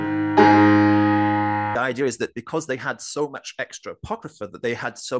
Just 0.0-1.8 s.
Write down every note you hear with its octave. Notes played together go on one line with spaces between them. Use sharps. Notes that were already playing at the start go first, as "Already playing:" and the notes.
Already playing: G#2 D#3
G#2 G#3 D#4 G#4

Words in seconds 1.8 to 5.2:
idea is that because they had so much extra apocrypha, that they had so